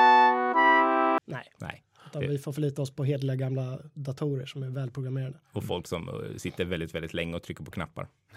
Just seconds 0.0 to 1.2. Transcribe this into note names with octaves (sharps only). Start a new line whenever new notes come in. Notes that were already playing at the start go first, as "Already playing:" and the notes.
Already playing: B3 F#4 A5
C4 E4 G4 B5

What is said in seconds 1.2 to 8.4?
Nej, Nej. utan vi får förlita oss på hederliga gamla datorer som är välprogrammerade. Och folk som eh, sitter väldigt, väldigt länge och trycker på knappar